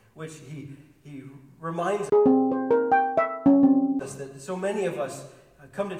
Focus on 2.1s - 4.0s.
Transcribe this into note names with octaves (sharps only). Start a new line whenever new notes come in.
G#4
C4
C5
A#4
G5
E5
C#4
C4